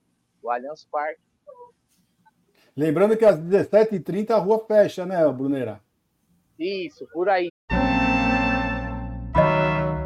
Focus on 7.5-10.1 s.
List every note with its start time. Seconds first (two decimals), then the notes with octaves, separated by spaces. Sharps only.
7.71 A#1 F#3 A3 A#3 C4 C#4 A5
9.35 C#2 D#3 F#3 G3 F4 D#5 E5 B5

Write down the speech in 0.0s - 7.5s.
O Allianz Parque. Lembrando que às 17h30 a rua fecha, né, Bruneira? Isso, por aí.